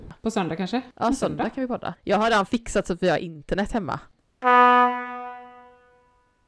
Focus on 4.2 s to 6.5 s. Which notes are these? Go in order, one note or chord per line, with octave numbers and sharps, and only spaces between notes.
B3